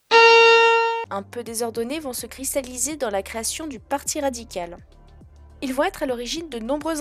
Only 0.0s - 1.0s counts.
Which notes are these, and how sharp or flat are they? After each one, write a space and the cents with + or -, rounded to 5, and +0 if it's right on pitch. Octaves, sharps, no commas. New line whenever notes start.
A#4 -25